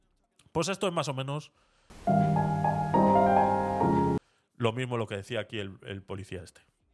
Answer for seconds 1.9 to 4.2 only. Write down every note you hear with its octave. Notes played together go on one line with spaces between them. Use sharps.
G#1 G2 G3 F5
G#5
G#5
G2 G3 C4 D#4 A#5
F5
G5
G#5
F2 C#3 G#3 C#4 A#5